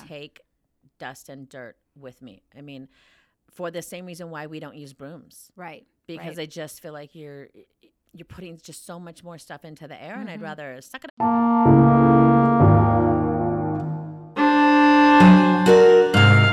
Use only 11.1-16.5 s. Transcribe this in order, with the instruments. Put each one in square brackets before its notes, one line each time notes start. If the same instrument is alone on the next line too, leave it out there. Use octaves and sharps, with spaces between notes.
[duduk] A#3 [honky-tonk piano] A5
[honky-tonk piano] C#2 A2
G#1 D#2 F4
[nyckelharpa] D4 C5
[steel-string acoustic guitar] F#3 G#5
F#4 A#4 D5
[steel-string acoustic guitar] G#2 C3 [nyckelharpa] F5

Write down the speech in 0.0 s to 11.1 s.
take dust and dirt with me. I mean, for the same reason why we don't use brooms Right. because right. I just feel like you're you're putting just so much more stuff into the air, and I'd rather suck it